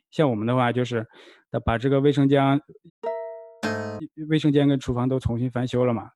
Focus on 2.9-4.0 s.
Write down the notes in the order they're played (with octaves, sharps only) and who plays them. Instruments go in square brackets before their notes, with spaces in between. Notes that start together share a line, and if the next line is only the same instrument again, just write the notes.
[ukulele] A#4 E5
[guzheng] G#2 D#5 [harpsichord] A3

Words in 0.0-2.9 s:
像我们的话，就是把这个卫生间、